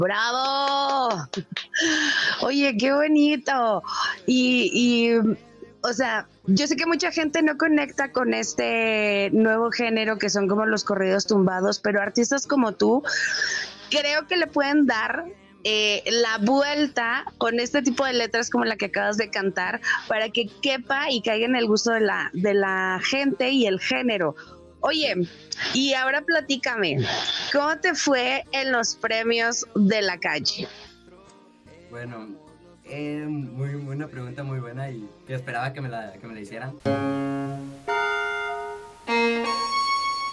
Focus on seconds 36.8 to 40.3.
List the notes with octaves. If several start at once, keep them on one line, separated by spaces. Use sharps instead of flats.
C#3
G#4 F5 A#5 F#6
A#3
C#6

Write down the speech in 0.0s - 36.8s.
¡Bravo! Oye, qué bonito. Y, y, o sea, yo sé que mucha gente no conecta con este nuevo género que son como los corridos tumbados, pero artistas como tú creo que le pueden dar eh, la vuelta con este tipo de letras como la que acabas de cantar para que quepa y caiga en el gusto de la, de la gente y el género. Oye, y ahora platícame, ¿cómo te fue en los premios de la calle? Bueno, eh, muy, una pregunta muy buena y esperaba que me la, que me la hicieran,